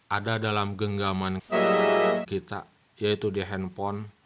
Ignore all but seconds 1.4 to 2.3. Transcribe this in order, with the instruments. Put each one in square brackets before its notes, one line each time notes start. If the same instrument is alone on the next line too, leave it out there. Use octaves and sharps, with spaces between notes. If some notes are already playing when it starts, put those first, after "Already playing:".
[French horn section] A2 G3 G#4 [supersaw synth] F#3 E5 [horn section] A#3 D#5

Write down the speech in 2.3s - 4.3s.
kita yaitu di handphone,